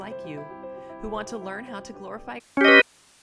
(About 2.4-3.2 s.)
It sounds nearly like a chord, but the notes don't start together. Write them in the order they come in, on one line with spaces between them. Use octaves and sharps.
C#4 G4 D#5 B4